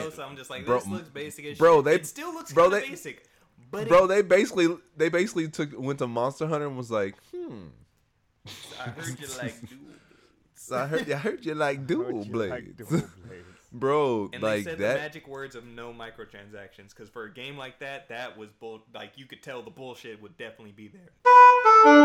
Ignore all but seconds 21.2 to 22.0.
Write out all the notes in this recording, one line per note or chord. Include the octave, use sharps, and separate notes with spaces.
B4
A4
D4